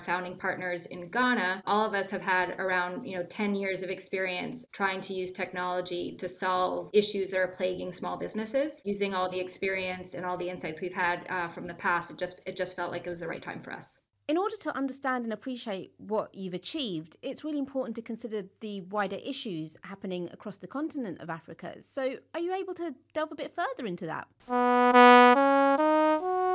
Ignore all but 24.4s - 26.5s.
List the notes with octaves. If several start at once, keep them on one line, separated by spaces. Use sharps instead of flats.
B3
B3
C#4
D#4
F#4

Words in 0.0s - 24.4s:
founding partners in Ghana, all of us have had around, you know, 10 years of experience trying to use technology to solve issues that are plaguing small businesses. Using all the experience and all the insights we've had uh, from the past, it just it just felt like it was the right time for us. In order to understand and appreciate what you've achieved, it's really important to consider the wider issues happening across the continent of Africa. So, are you able to delve a bit further into that?